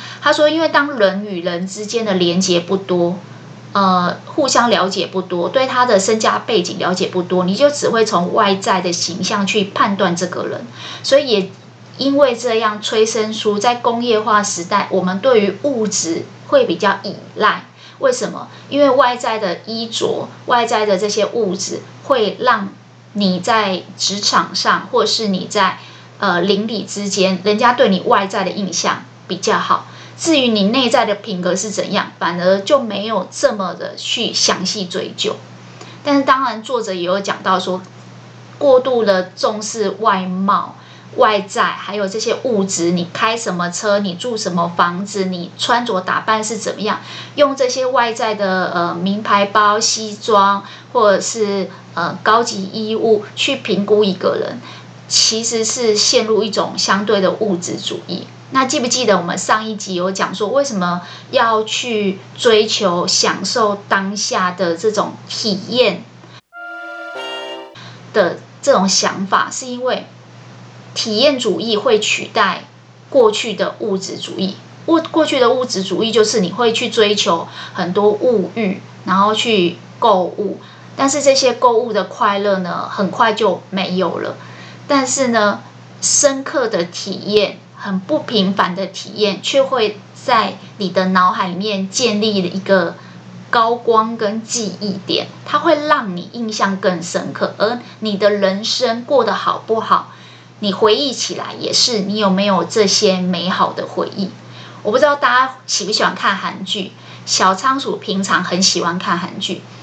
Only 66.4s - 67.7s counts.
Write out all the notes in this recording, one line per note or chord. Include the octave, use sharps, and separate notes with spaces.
E4 D5 F5
C3 A#4 A#5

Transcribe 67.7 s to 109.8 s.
的这种想法，是因为？体验主义会取代过去的物质主义。物过去的物质主义就是你会去追求很多物欲，然后去购物，但是这些购物的快乐呢，很快就没有了。但是呢，深刻的体验，很不平凡的体验，却会在你的脑海里面建立了一个高光跟记忆点，它会让你印象更深刻，而你的人生过得好不好？你回忆起来也是，你有没有这些美好的回忆？我不知道大家喜不喜欢看韩剧。小仓鼠平常很喜欢看韩剧，